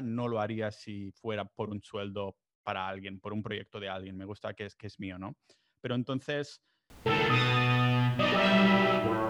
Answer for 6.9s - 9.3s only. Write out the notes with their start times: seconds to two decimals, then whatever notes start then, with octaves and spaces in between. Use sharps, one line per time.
7.06 C#2 D#3 A4
7.30 B2 D#6 A6
8.19 F#3 D#4 D5 D#5
8.32 G3 E5
9.04 A2